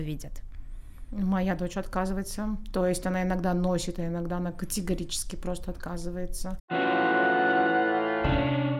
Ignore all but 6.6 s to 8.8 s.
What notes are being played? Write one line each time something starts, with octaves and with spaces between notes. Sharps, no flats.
A2 E3 F3 C#4 F4 F#4 F#5
C3 C#4 D4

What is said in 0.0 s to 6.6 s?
видят. Моя дочь отказывается. То есть она иногда носит, а иногда она категорически просто отказывается.